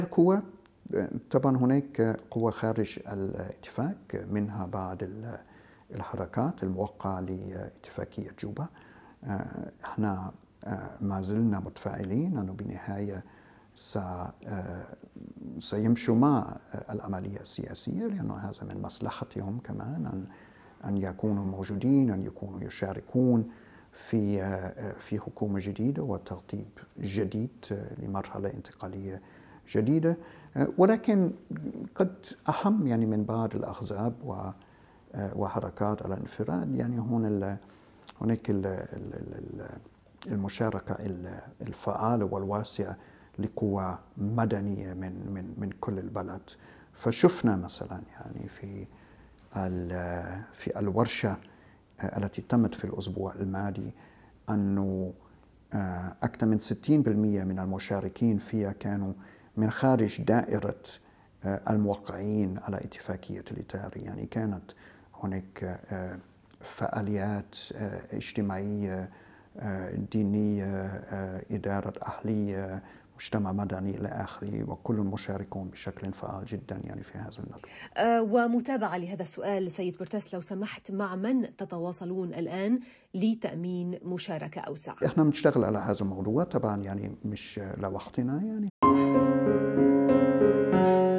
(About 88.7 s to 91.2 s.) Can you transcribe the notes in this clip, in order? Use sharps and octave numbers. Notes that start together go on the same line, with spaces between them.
C#3 C6
C4
G#3
C#3
C4
G#3
F#3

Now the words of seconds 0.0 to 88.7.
قوة طبعا هناك قوة خارج الاتفاق منها بعض الحركات الموقعة لاتفاقية جوبا. إحنا ما زلنا متفائلين انه بنهاية سيمشوا مع العملية السياسية لأنه هذا من مصلحتهم كمان أن أن يكونوا موجودين أن يكونوا يشاركون في في حكومة جديدة وترتيب جديد لمرحلة انتقالية جديدة. ولكن قد أهم يعني من بعض الأحزاب وحركات على الانفراد يعني هون هناك المشاركة الفعالة والواسعة لقوى مدنية من من من كل البلد. فشفنا مثلا يعني في في الورشة التي تمت في الأسبوع الماضي أنه أكثر من 60% من المشاركين فيها كانوا من خارج دائرة الموقعين على اتفاقية الإطار يعني كانت هناك فعاليات اجتماعية دينية إدارة أهلية مجتمع مدني إلى آخره وكل المشاركون بشكل فعال جدا يعني في هذا الندوه. أه ومتابعة لهذا السؤال سيد برتاس لو سمحت مع من تتواصلون الآن لتأمين مشاركة أوسع؟ إحنا بنشتغل على هذا الموضوع طبعا يعني مش لوحدنا يعني